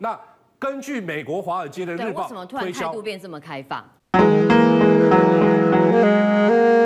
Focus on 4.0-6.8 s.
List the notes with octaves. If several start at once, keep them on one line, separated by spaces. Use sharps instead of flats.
F#3
E3 G#3
D#3
E3
A#3
G#3
F#3
G#3
F#3
A#3
G#3
A#3